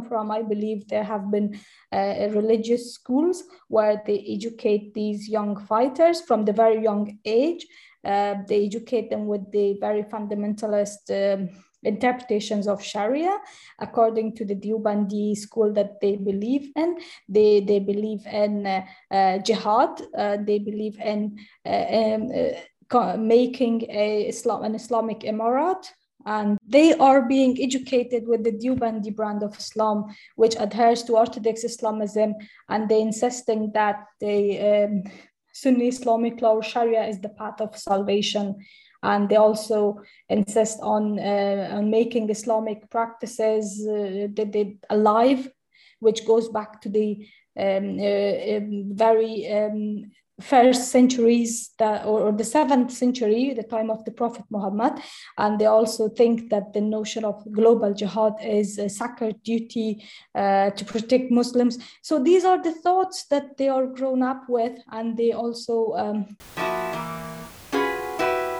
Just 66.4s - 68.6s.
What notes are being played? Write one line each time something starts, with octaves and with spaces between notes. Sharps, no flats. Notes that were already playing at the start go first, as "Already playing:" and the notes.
F3 A#3 E4 F#4
E3 A#3
C#4 F4 F#4 G#4 B4
E4 F#4 G4 B4